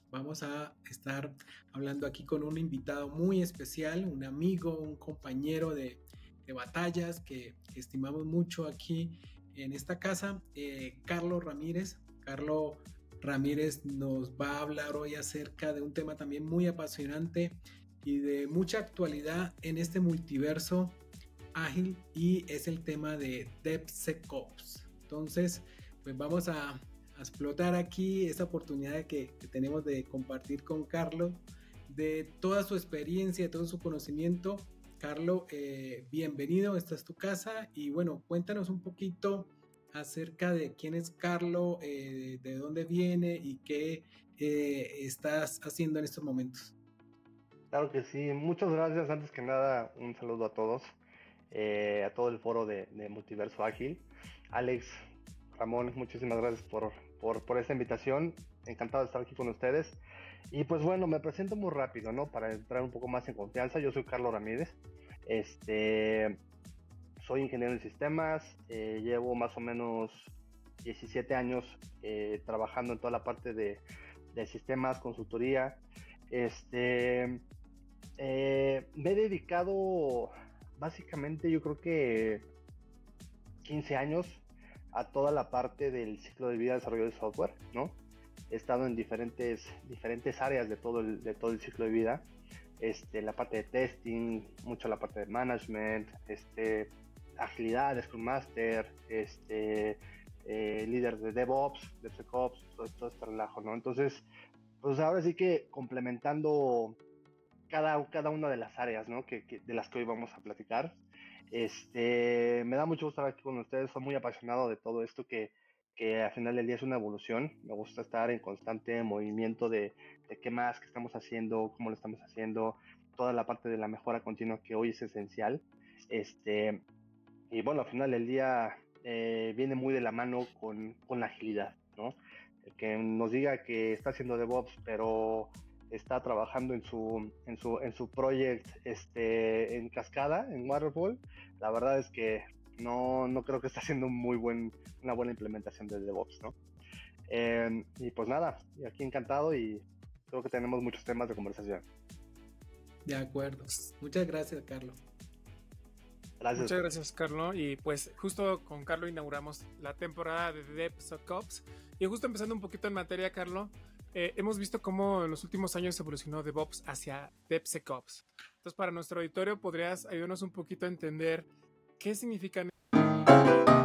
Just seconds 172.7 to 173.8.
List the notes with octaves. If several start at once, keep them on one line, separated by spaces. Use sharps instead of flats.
A2 D#3
C#3 C4 E4 C#5 F5 E6
C4 E4 G4 B4
D#2 C3 D#5 D#6